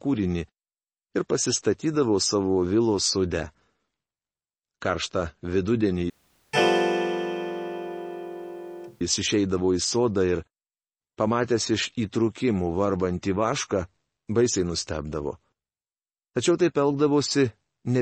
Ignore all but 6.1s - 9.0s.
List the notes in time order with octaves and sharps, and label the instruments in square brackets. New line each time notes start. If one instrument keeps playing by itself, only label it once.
[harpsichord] F3 G3 B3 A4